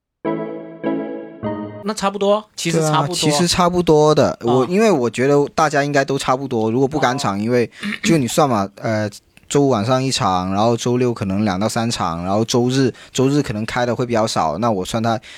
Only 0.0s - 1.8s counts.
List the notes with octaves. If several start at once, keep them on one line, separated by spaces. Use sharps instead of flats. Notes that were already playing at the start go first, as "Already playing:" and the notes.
E3 A3 C#4 E4
E3 A3 C#4 E4
A2 G#3 D#4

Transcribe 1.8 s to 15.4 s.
那差不多，其实差不多。其实差不多的。我啊因为我觉得大家应该都差不多。如果不赶场，因为就你算嘛，呃，周五晚上一场，然后周六可能两到三场，然后周日周日可能开的会比较少，那我算它，